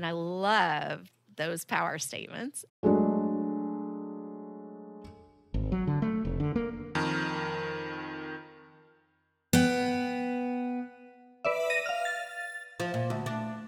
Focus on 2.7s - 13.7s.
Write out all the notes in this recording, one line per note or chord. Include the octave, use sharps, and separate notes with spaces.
F#3 G#3 A3 D4
G#1
F#3
D3
A3
F1
D3
A#3
F2 D#3 A#4
B3 G5
B4 D5 E5
A#6 D#7
F5 F6
A6
F3
A#2
D2
D4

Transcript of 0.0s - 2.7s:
I love those power statements.